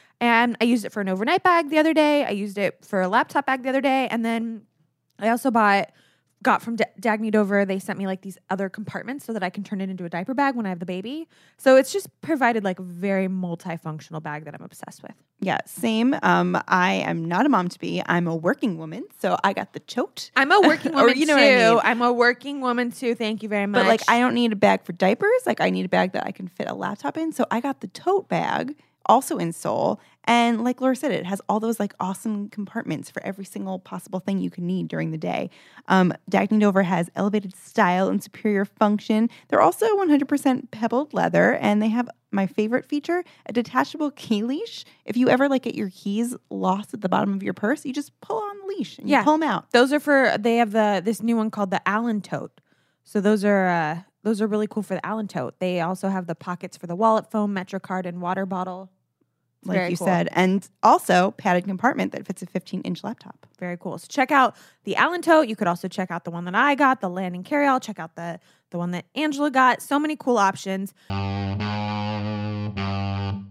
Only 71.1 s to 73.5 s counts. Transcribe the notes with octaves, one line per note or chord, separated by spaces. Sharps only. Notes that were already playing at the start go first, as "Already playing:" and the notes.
Already playing: G2
G#2
G2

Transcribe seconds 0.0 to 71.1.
and I used it for an overnight bag the other day. I used it for a laptop bag the other day, and then I also bought. Got from D- Dagne Dover, they sent me like these other compartments so that I can turn it into a diaper bag when I have the baby. So it's just provided like a very multifunctional bag that I'm obsessed with. yeah, same. Um, I am not a mom to be. I'm a working woman, so I got the tote. I'm a working Or woman you know too. I mean. I'm a working woman too. Thank you very much. But like, I don't need a bag for diapers. Like, I need a bag that I can fit a laptop in. So I got the tote bag, also in Sol. And like Laura said, it has all those like awesome compartments for every single possible thing you can need during the day. Um, Dagne Dover has elevated style and superior function. They're also 100% pebbled leather, and they have my favorite feature: a detachable key leash. If you ever like get your keys lost at the bottom of your purse, you just pull on the leash and Yeah. you pull them out. those are for they have the this new one called the Allyn tote. So those are uh, those are really cool for the Allyn tote. They also have the pockets for the wallet, phone, MetroCard, and water bottle. It's Like you cool. said, and also padded compartment that fits a 15 inch laptop. Very cool. So check out the Allyn tote. You could also check out the one that I got, the Landon carry all. Check out the the one that Angela got. So many cool options.